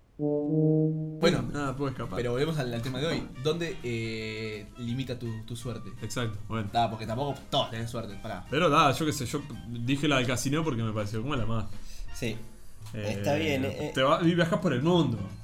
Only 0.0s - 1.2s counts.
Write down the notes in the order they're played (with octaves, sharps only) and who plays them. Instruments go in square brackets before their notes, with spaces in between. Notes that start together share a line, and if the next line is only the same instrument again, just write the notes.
[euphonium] D3
D#3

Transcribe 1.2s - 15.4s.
Bueno, nada puede escapar. Pero volvemos al, al tema de hoy. ¿Dónde eh, limita tu, tu suerte? Exacto, bueno. Da, porque tampoco todos tienen suerte, pará. Pero nada, yo qué sé, yo dije la del casino porque me pareció como la más. sí. Eh, Está bien, eh, Te va- y viajás por el mundo.